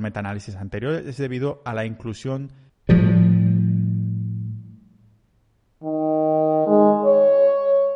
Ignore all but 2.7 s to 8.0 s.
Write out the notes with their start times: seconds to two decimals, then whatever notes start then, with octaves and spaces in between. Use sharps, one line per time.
2.89 A2 F3 G3
5.83 D#3
6.67 G#3
7.04 C#5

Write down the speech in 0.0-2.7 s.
metaanálisis anteriores es debido a la inclusión